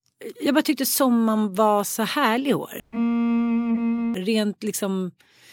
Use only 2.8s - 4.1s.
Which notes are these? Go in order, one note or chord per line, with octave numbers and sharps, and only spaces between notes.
A#3
A#3